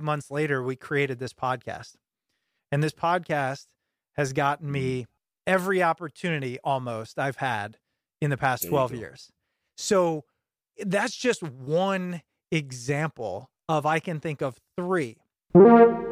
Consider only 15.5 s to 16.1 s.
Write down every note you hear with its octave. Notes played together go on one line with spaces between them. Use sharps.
F3
G3
A#3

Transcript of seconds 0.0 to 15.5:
months later, we created this podcast. And this podcast has gotten me mm-hmm. every opportunity almost I've had in the past 12 years. So that's just one example of I can think of three.